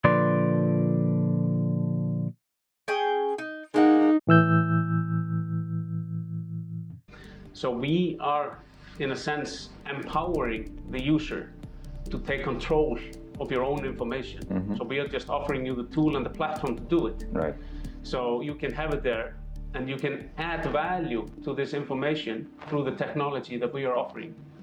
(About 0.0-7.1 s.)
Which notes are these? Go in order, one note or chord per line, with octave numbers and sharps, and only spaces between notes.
A#2 D3 F3 B4 D5 C6
C#4 G#4 G5
D#4
G#3 A#3 D#4 F#5
A2 E3 E6 G6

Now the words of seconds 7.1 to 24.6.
So we are, in a sense, empowering the user to take control of your own information. Mm-hmm. So we are just offering you the tool and the platform to do it. Right. So you can have it there and you can add value to this information through the technology that we are offering